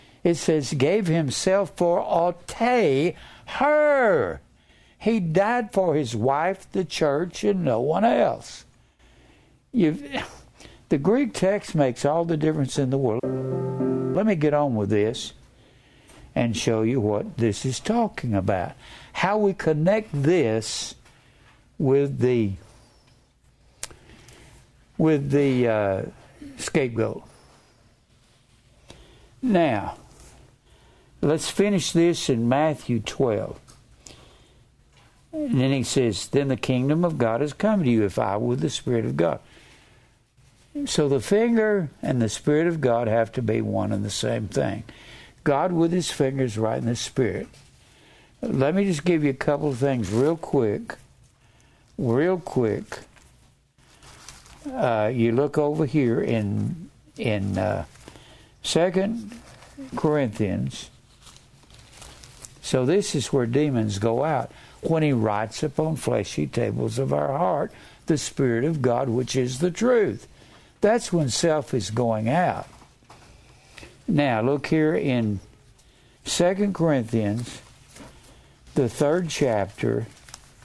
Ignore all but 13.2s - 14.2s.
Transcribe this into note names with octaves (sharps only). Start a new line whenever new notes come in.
C3 C4
F3
C3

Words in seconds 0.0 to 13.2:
It says, gave himself for aute, her. He died for his wife, the church, and no one else. You've, the Greek text makes all the difference in the world.